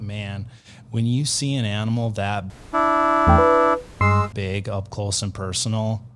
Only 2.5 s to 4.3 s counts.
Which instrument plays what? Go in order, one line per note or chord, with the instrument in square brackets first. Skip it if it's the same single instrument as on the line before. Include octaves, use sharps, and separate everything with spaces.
[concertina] D4 E4
[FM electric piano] E2 A3 G5
B4
[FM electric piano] G2 C6 C7 [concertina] G#3 E6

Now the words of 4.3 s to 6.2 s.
big up close and personal,